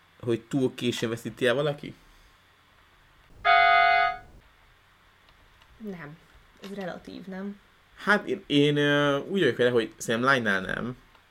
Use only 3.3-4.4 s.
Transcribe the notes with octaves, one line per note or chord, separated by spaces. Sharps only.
G#4 D#5 F5 F#5